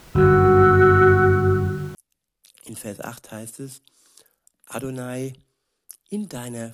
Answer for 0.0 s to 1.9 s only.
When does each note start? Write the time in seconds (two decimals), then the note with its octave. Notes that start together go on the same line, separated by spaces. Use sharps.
0.15 G1 F#2 F#4 E6